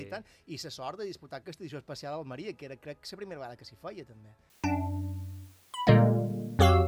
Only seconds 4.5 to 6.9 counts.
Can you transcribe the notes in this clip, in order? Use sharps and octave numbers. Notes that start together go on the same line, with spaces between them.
F#2 D4
B5
A#2 D3 G3 G#3 A#3
F2 F#3 F#4 G4 F5 E6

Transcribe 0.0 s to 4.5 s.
Titan i la sort de disputar aquesta edició especial al Maria, que era crec que la primera vegada que s'hi feia també.